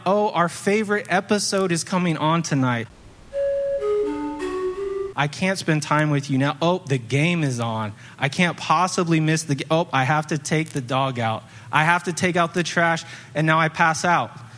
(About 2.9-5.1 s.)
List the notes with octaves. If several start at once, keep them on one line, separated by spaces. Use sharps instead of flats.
C#5
G#4
D4
F#4
G4